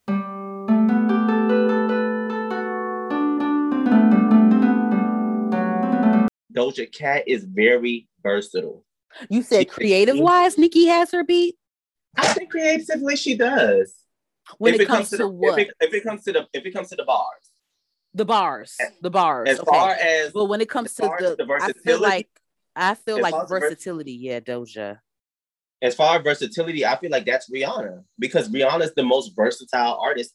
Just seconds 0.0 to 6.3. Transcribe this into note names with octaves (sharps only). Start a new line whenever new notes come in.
G3
A3
B3
G4
A4
B4
A4
B4
A4
F#4
D4
D4
C4
B3
A3
G3
A3
C4
B3
G3
F#3
C4
B3
A3
G3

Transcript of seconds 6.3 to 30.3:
Doja Cat is very versatile. You said creative wise, Nicki has her beat. I think creatively she does. When if it, comes, comes to, the, what? If it, if it, comes to the if it comes to the bars. The bars, the bars. As okay. far as well, when it comes to the, the I feel like I feel like versatility, vers- yeah, Doja. As far as versatility, I feel like that's Rihanna because Rihanna's the most versatile artist